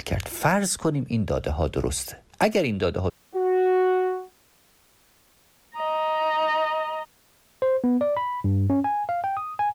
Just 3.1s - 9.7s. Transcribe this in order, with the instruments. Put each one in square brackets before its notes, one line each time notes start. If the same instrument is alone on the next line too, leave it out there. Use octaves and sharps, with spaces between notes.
[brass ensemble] F#4
[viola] D#5 A#5
[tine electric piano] C5
B3
D5
B5
G2
C#4
G#5
F5
G5
D#6
G#5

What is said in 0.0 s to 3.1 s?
کرد. فرض کنیم این داده ها درسته. اگر این داده ها